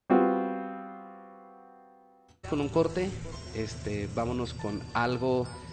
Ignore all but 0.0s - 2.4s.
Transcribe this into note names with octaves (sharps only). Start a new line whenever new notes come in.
G3 B3 C4 F4 F#4